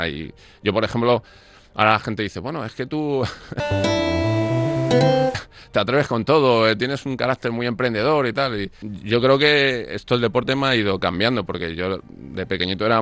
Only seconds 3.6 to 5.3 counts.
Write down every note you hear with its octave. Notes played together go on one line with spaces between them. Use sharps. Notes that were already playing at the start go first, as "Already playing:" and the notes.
Already playing: D4
G2
E4
F2
A2
B2
D3
C3
B3
D3 C4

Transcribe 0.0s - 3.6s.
Ahí, yo, por ejemplo, Ahora la gente dice, bueno, es que tú